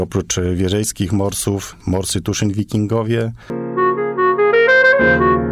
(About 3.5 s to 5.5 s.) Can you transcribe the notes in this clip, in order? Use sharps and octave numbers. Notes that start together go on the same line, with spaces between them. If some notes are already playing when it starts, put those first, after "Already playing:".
Already playing: C#3 F3 A#3
F#4
G#4
F#4
G#4
A#4
C5
C5
C#5
D#2 C#3 F3 C5
F#4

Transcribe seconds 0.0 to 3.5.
oprócz wieżejskich morsów, morsy Tuszyn Wikingowie,